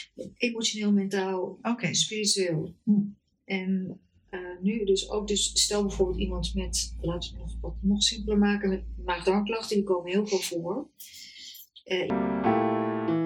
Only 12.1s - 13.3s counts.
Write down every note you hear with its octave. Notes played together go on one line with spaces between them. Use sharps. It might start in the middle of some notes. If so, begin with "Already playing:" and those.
Already playing: D2 C3 G3 A#3
A#2 A3 E4 G4
E3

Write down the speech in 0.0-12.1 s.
Emotioneel, mentaal, Oké. spiritueel. Hm. En eh, nu dus ook, dus stel bijvoorbeeld iemand met, laten we nog wat nog simpeler maken, met maag-darmklachten, die komen heel veel voor. Eh,